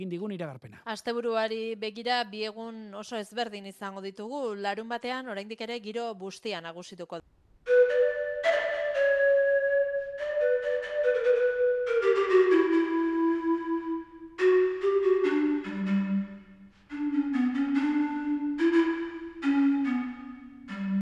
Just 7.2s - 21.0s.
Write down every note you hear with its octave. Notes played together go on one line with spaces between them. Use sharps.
B4
D5
E5
D5
D5
C#5
D5
B4
D5
D5
B4
A#4
B4
B4
A#4
G4
G4
F#4
E4
E4
F#4
G4
F#4
D4
G3
G3
D4
C#4
B3
C#4
D4
E4
E4
C#4
B3
G3